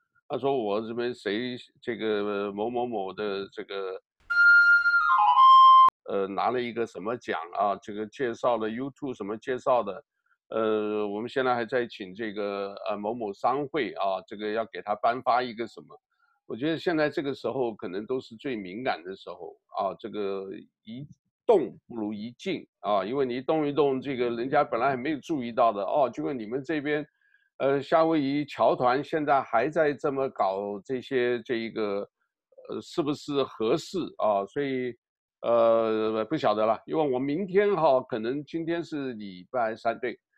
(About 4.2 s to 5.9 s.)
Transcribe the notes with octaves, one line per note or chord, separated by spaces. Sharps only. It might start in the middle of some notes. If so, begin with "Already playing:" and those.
F6
D#6
C6
G#5
B5
C6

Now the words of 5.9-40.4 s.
呃，拿了一个什么奖啊？这个介绍了 YouTube 什么介绍的？呃，我们现在还在请这个呃某某商会啊，这个要给他颁发一个什么？我觉得现在这个时候可能都是最敏感的时候啊。这个一动不如一静啊，因为你一动一动，这个人家本来还没有注意到的哦，结果你们这边，呃，夏威夷侨团现在还在这么搞这些这一个，呃，是不是合适啊？所以。呃，不晓得了，因为我明天哈，可能今天是礼拜三，对，